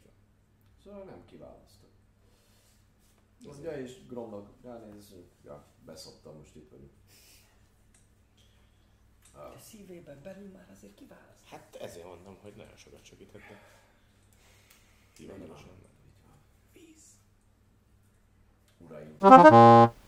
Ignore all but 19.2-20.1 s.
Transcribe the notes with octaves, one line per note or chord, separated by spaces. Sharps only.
G3
C4
F3
D#4
A#2